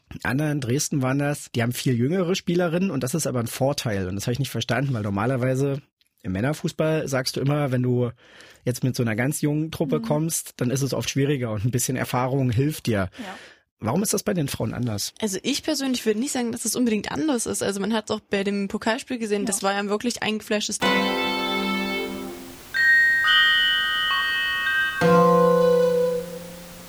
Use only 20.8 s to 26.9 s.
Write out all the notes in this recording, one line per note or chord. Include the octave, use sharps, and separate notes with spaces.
G3 C4 F4 A4 B4 F#5 A5
G6 A#6
D#6 F#6 A#6 F#7 G7
C#6
G6
F3 B4